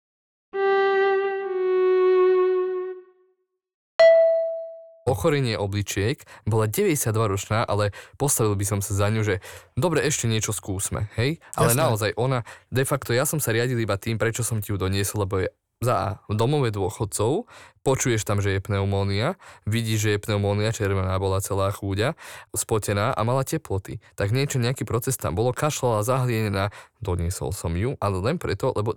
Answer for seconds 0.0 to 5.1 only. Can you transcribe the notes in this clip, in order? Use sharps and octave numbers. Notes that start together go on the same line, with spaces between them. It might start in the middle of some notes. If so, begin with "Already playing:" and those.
G4
F#4
E5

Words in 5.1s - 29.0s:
ochorenie obličiek, bola 92 ročná, ale postavil by som sa za ňu, že dobre, ešte niečo skúsme, hej? Ale Jasné. naozaj ona, de facto ja som sa riadil iba tým, prečo som ti ju doniesol, lebo je za domove dôchodcov, počuješ tam, že je pneumónia, vidíš, že je pneumónia, červená bola celá chúďa, spotená a mala teploty. Tak niečo, nejaký proces tam bolo, kašľala, zahlienená, doniesol som ju, ale len preto, lebo